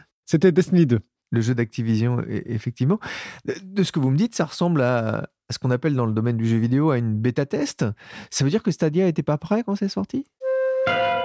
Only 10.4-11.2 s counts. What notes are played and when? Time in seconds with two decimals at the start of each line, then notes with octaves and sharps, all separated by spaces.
10.41 C5
10.87 B4 F5